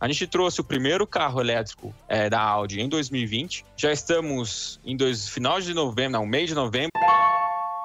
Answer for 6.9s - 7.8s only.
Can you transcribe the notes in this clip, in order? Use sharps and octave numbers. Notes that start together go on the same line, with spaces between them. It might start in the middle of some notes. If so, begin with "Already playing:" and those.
A5
F5
C#6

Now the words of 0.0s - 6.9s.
A gente trouxe o primeiro carro elétrico é, da Audi em 2020. Já estamos em dois, final de novembro, não, mês de novembro,